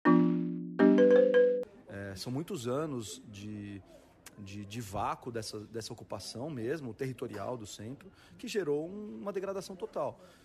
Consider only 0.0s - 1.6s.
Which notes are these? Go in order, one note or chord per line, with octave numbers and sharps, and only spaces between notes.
F3 B3 D4 F4
G3 B3 D4 G4
B4
B4
C5
B4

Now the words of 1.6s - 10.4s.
é, são muitos anos de, de, de, vácuo dessa, dessa ocupação mesmo, territorial do centro, que gerou uma degradação total.